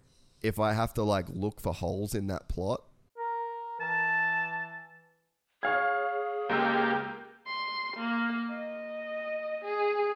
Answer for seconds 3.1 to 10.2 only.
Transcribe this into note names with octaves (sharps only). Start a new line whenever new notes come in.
A#4
E3 A5
G#4 C#5 F5 G#6
C#2 G#3 A#3 G4 E6
C6
A#3
D#5
G#4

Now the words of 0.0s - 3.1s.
if I have to like look for holes in that plot,